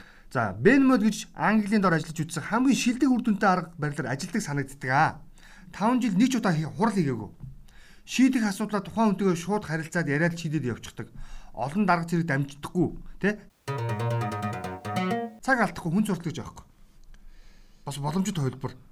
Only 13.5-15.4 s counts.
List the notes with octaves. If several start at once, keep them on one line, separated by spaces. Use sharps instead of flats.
C#3
A#2
G#2
A#2
A#2
G#2
G#2
G#2
F#2
F#2
G#2
F#3
A#3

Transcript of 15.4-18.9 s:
Цаг алдахгүй хүн сурталж байгаа байхгүй. Бас боломжит хөлбөр.